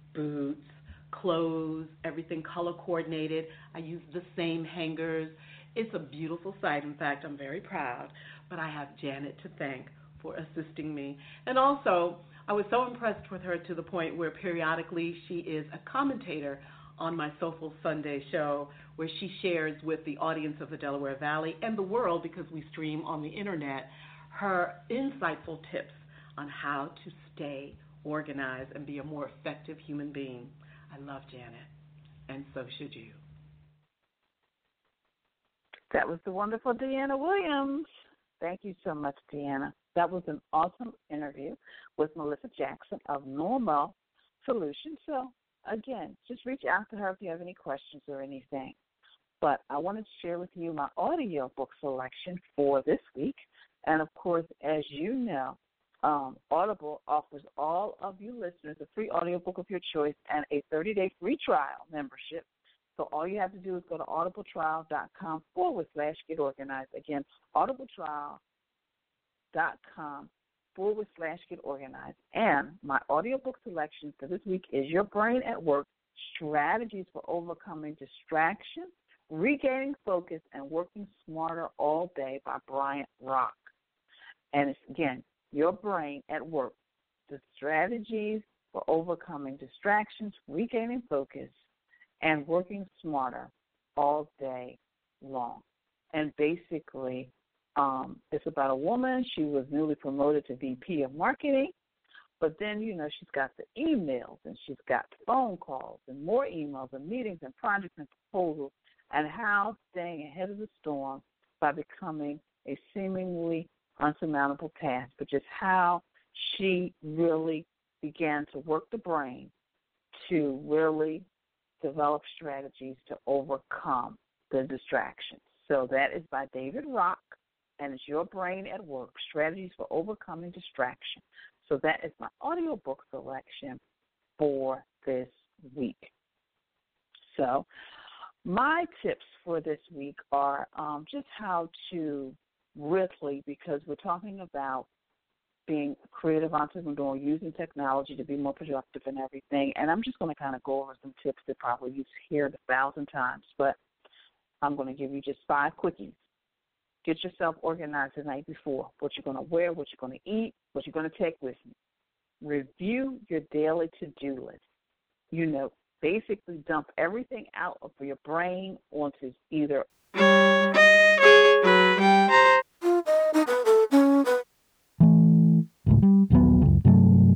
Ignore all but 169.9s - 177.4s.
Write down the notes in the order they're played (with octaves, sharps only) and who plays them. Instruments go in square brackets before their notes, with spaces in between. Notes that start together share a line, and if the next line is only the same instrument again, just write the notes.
[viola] G3 C#5
D#5
G#4 C#5
F#3 B4
G3 G5
C5 A#5
[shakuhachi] F4
D#5
D#4
B4
A4
C#4
B4
[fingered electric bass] E3 A3
G#1 C#2 A2
G3
A#1 D#2 F#3 B3
C#2 F#2
G2 C3 F#3 A3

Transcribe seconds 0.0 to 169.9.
boots, clothes, everything color coordinated. I use the same hangers. It's a beautiful sight. In fact, I'm very proud. But I have Janet to thank for assisting me. And also, I was so impressed with her to the point where periodically she is a commentator on my Soulful Sunday show, where she shares with the audience of the Delaware Valley and the world, because we stream on the internet, her insightful tips on how to stay organized and be a more effective human being. I love Janet, and so should you. That was the wonderful Deanna Williams. Thank you so much, Deanna. That was an awesome interview with Melissa Jackson of Normel Solutions. So, again, just reach out to her if you have any questions or anything. But I wanted to share with you my audio book selection for this week. And of course, as you know, um, Audible offers all of you listeners a free audiobook of your choice and a 30 day free trial membership. So all you have to do is go to audibletrial.com forward slash get organized. Again, audibletrial.com forward slash get organized. And my audiobook selection for this week is Your Brain at Work Strategies for Overcoming Distraction, Regaining Focus, and Working Smarter All Day by Bryant Rock. And it's, again, Your Brain at Work the strategies for overcoming distractions, regaining focus, and working smarter all day long. And basically, um, it's about a woman. She was newly promoted to VP of marketing, but then you know she's got the emails and she's got phone calls and more emails and meetings and projects and proposals, and how staying ahead of the storm by becoming a seemingly unsurmountable task, but just how she really began to work the brain to really develop strategies to overcome the distractions. So that is by David Rock, and it's Your Brain at Work Strategies for Overcoming Distraction. So that is my audiobook selection for this week. So, my tips for this week are um, just how to really, because we're talking about being creative entrepreneur, using technology to be more productive and everything. And I'm just going to kind of go over some tips that probably you've heard a thousand times, but I'm going to give you just five quickies. Get yourself organized the night before. What you're going to wear, what you're going to eat, what you're going to take with you. Review your daily to-do list. You know, basically dump everything out of your brain onto either